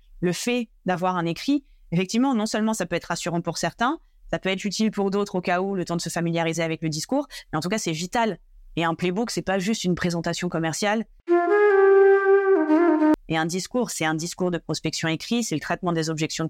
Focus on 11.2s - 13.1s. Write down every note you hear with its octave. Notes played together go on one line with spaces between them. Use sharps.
F4
G#4
G4
D#4
D#4
F4
D#4
D#4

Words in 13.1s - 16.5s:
et un discours, c'est un discours de prospection écrit, c'est le traitement des objections de